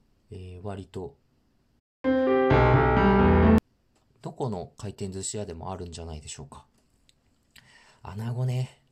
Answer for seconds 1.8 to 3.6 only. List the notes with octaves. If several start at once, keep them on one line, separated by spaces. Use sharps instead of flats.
C4
G4
B1
B1
G3
E2
A3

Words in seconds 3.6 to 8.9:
どこの回転寿司屋でもあるんじゃないでしょうか。穴子ね。